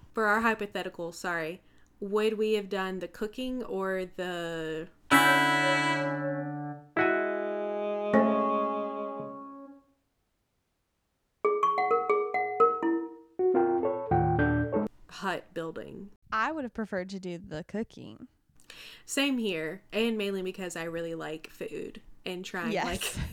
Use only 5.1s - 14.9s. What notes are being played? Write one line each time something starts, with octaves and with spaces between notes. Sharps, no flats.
D3 C#4 E4 E6 G6 B6
G#3 E4 F#4 G#5
A3 C#4
G#4
C#6
F#5
A#4
G#4
F#5
A#4
E4
F#4
C4 F4 A#4 G5
A4 C#5
D#2 A2 D#3 F4 F#5 G5
D#2 A#2 D4 A4 D5 G6
G#3 D#4 A4 C#5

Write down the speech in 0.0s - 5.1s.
For our hypothetical, sorry, would we have done the cooking or the